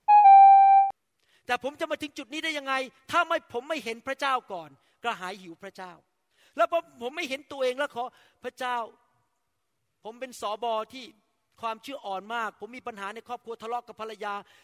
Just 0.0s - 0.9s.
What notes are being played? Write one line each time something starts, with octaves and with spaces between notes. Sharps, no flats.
G#5
G5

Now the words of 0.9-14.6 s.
แต่ผมจะมาถึงจุดนี้ได้ยังไงถ้าไม่ผมไม่เห็นพระเจ้าก่อนกระหายหิวพระเจ้าแล้วพอผมไม่เห็นตัวเองแล้วขอพระเจ้าผมเป็นสอบอที่ความเชื่ออ่อนมาก ผมมีปัญหาในครอบครัวทะเลาะกับภรรยา